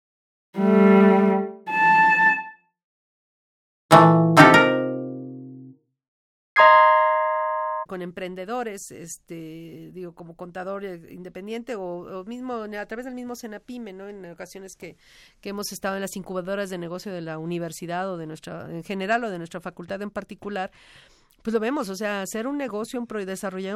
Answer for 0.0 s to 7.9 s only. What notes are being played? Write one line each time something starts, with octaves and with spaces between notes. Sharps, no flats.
G3 A3
A5
A#2 E3 A3
C3 C4 D#4 F4 G4 A4
A#4
D#5 A#5 C6 D#6 G#6 C7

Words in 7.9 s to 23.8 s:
con, emprendedores, este, digo, como contador independiente o, mismo a través del mismo Senapime, ¿no? En ocasiones que, que hemos estado en las incubadoras de negocio de la universidad o de nuestra, en general o de nuestra facultad en particular, pues lo vemos, o sea, hacer un negocio, un desarrollar